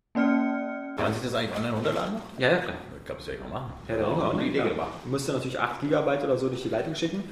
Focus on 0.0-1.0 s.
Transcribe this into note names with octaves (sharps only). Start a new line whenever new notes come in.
A#3 C#4 D5 F6 C#7